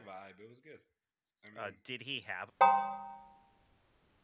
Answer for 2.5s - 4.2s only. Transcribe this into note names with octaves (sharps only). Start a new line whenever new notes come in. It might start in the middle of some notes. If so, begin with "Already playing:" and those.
C#5 G5 A#5 C6 D#6